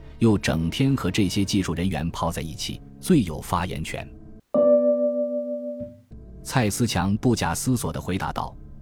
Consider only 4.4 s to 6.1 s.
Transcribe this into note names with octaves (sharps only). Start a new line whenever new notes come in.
B3 D5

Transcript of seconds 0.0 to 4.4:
又整天和这些技术人员泡在一起，最有发言权。”